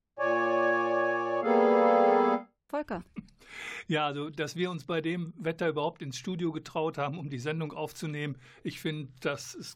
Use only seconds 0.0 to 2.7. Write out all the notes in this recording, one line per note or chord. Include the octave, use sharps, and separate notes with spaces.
A#2 C#5 D5 G#5
G3 A#3 B3 G#4 A4 F5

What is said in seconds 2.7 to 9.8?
Volker. Ja, also, dass wir uns bei dem Wetter überhaupt ins Studio getraut haben, um die Sendung aufzunehmen, ich finde, das ist